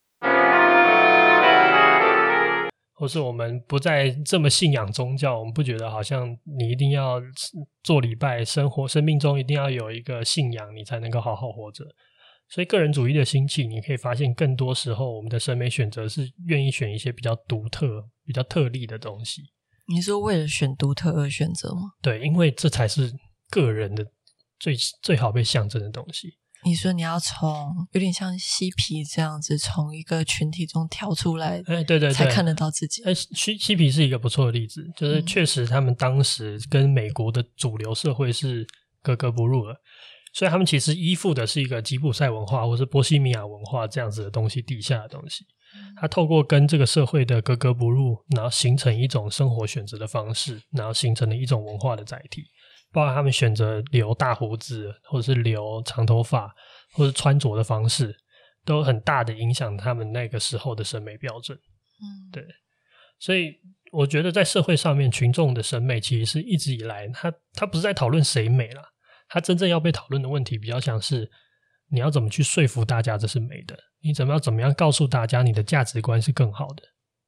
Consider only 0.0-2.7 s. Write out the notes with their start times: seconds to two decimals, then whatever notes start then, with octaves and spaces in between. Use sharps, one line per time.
0.22 C3 F3 A#3 B3 C#4
0.51 D#4 F4
0.81 B2 F#3 A3
1.40 C#3 E3 G3 A#3 E4 F#4
1.69 F#4 G#4
1.98 C#3 F3 A#3 G4 A4
2.28 G#4 A#4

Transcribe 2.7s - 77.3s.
或是我们不再这么信仰宗教，我们不觉得好像你一定要做礼拜，生活生命中一定要有一个信仰，你才能够好好活着。所以，个人主义的兴起，你可以发现，更多时候我们的审美选择是愿意选一些比较独特、比较特例的东西。你是为了选独特而选择吗？对，因为这才是个人的最最好被象征的东西。你说你要从有点像嬉皮这样子，从一个群体中跳出来，哎，对对对，才看得到自己。哎，嬉嬉皮是一个不错的例子，就是确实他们当时跟美国的主流社会是格格不入的。所以他们其实依附的是一个吉普赛文化，或是波西米亚文化这样子的东西，地下的东西。他透过跟这个社会的格格不入，然后形成一种生活选择的方式，然后形成了一种文化的载体。包括他们选择留大胡子，或者是留长头发，或是穿着的方式，都很大的影响他们那个时候的审美标准。嗯，对。所以我觉得在社会上面，群众的审美其实是一直以来，他他不是在讨论谁美了。他真正要被讨论的问题，比较像是你要怎么去说服大家这是美的？你怎么要怎么样告诉大家你的价值观是更好的？